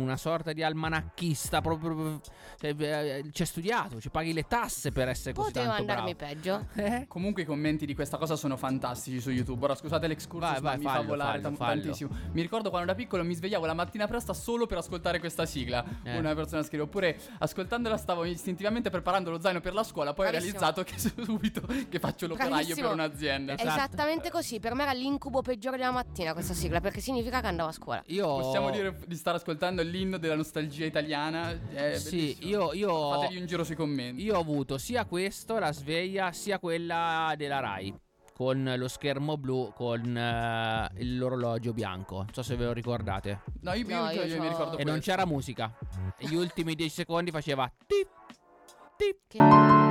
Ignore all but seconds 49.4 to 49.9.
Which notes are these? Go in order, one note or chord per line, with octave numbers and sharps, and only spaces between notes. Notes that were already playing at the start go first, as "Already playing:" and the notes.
Already playing: D3 F#3 A3 D4 A#5
C6
C6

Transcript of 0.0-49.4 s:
una sorta di almanacchista. Proprio. cioè, eh, Ci hai studiato, ci paghi le tasse per essere così Poteva tanto andarmi bravo. peggio. Eh? Comunque i commenti di questa cosa sono fantastici su YouTube. Ora scusate l'excursus, Vai, ma vai, mi fallo, fa volare fallo, fallo. tantissimo. Mi ricordo quando da piccolo mi svegliavo la mattina presto solo per ascoltare questa sigla. Eh. Una persona scrive. Oppure ascoltandola stavo istintivamente preparando lo zaino per la scuola. Poi Bravissimo. ho realizzato che subito che faccio l'operaio Bravissimo. per un'azienda. È Esattamente così. Per me era l'incubo peggiore della mattina questa sigla perché significa che andavo a scuola. Io. Possiamo dire di stare ascoltando l'inno della nostalgia italiana? È Sì, io. io Fategli un giro sui commenti. Io ho avuto sia questo, la sveglia, sia quella della Rai. Con lo schermo blu, con eh, l'orologio bianco. Non so se ve lo ricordate. No, io, No, io- io io mi ricordo E non questo. c'era musica. E Gli ultimi 10 secondi faceva tip, tip, Che